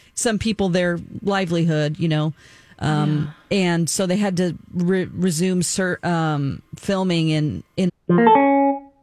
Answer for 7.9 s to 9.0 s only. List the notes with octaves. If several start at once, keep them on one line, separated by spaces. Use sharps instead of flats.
F3
A#3
A4
C#4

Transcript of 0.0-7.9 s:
Some people their livelihood, you know. Um, And so they had to re- resume cer- um, filming in, in